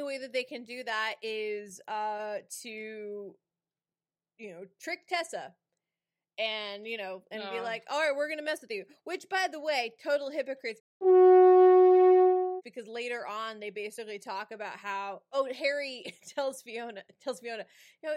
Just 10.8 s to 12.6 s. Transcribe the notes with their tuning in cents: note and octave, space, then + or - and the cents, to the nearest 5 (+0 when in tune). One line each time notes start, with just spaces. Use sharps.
F#4 -10